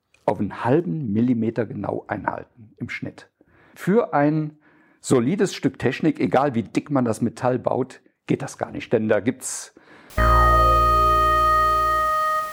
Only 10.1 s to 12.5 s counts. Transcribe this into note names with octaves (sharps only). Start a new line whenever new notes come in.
A#1 D#5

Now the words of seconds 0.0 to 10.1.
auf einen halben Millimeter genau einhalten im Schnitt. Für ein solides Stück Technik, egal wie dick man das Metall baut, geht das gar nicht. Denn da gibt's